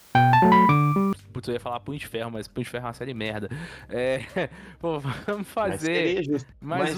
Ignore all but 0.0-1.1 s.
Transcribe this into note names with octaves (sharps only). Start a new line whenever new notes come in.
B2 G5
A5
F#3 A3
B5
D3 D6
G3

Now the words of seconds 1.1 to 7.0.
putz, eu ia falar Punho de Ferro, mas Punho de Ferro é uma série merda. É, pô, vamos fazer mais mas...